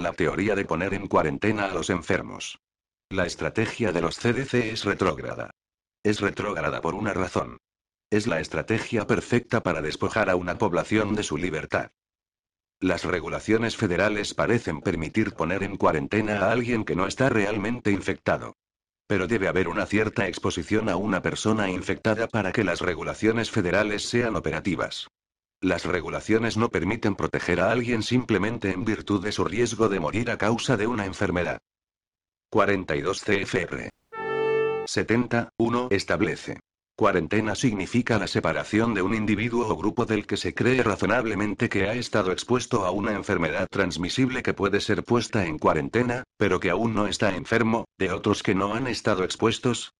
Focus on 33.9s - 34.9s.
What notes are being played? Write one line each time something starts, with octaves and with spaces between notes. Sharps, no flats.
F#1 G4 A4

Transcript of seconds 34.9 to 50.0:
70, 1 establece. Cuarentena significa la separación de un individuo o grupo del que se cree razonablemente que ha estado expuesto a una enfermedad transmisible que puede ser puesta en cuarentena, pero que aún no está enfermo, de otros que no han estado expuestos,